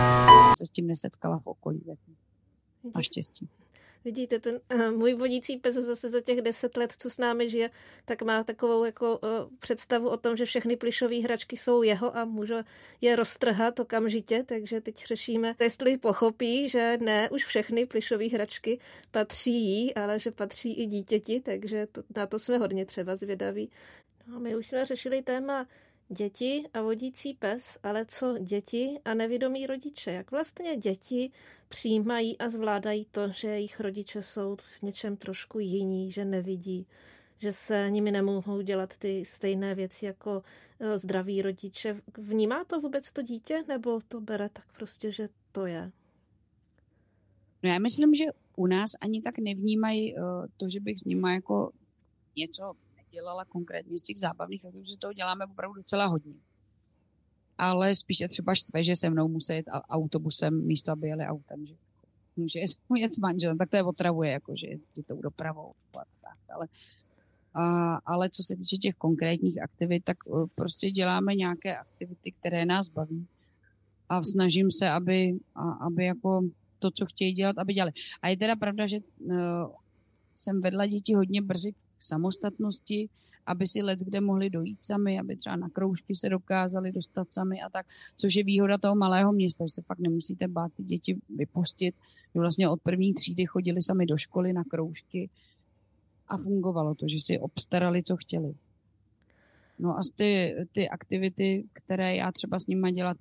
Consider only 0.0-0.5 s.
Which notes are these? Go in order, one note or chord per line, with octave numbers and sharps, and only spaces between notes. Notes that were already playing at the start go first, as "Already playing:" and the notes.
Already playing: B2
B5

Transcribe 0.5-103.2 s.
se s tím nesetkala v okolí zatím. Naštěstí. Vidíte, ten uh, můj vodící pes zase za těch deset let, co s námi žije, tak má takovou jako uh, představu o tom, že všechny plišové hračky jsou jeho a může je roztrhat okamžitě, takže teď řešíme, jestli pochopí, že ne, už všechny plišové hračky patří jí, ale že patří i dítěti, takže to, na to jsme hodně třeba zvědaví. No, my už jsme řešili téma děti a vodící pes, ale co děti a nevědomí rodiče? Jak vlastně děti přijímají a zvládají to, že jejich rodiče jsou v něčem trošku jiní, že nevidí, že se nimi nemohou dělat ty stejné věci jako eh, zdraví rodiče. Vnímá to vůbec to dítě, nebo to bere tak prostě, že to je? No já myslím, že u nás ani tak nevnímají uh, to, že bych s nimi jako něco dělala konkrétně z těch zábavných aktivit, že toho děláme opravdu docela hodně. Ale spíše třeba štve, že se mnou musí jet autobusem místo, aby jeli autem, že může jet s manželem, tak to je otravuje, jako, že jezdí tou dopravou. Tak, ale, a, ale co se týče těch konkrétních aktivit, tak uh, prostě děláme nějaké aktivity, které nás baví a snažím se, aby, a, aby jako to, co chtějí dělat, aby dělali. A je teda pravda, že uh, jsem vedla děti hodně brzy k samostatnosti, aby si let kde mohli dojít sami, aby třeba na kroužky se dokázali dostat sami a tak, což je výhoda toho malého města, že se fakt nemusíte bát ty děti vypustit. Že vlastně od první třídy chodili sami do školy na kroužky a fungovalo to, že si obstarali, co chtěli. No a ty, ty aktivity, které já třeba s nima dělat